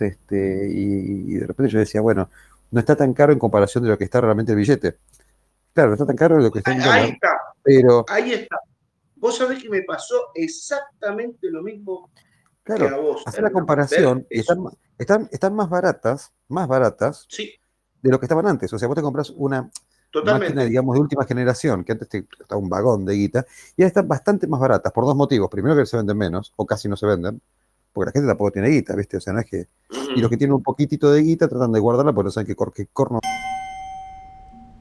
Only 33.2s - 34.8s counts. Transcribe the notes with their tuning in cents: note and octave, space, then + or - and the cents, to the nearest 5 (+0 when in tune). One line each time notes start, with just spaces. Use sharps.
G5 -45 C6 +0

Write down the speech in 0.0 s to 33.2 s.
este, y, de repente yo decía, bueno, no está tan caro en comparación de lo que está realmente el billete. Claro, no está tan caro de lo que está en Ahí está. Pero... Ahí está. Vos sabés que me pasó exactamente lo mismo claro, que a vos. Hacer la comparación están, están, están, más baratas, más baratas de lo que estaban antes. O sea, vos te compras una, Totalmente. digamos, de última generación, que antes estaba un vagón de guita, y ahora están bastante más baratas por dos motivos. Primero que se venden menos, o casi no se venden, porque la gente tampoco tiene guita, ¿viste? O sea, no es que... Y los que tienen un poquitito de guita tratan de guardarla porque no saben qué, qué corno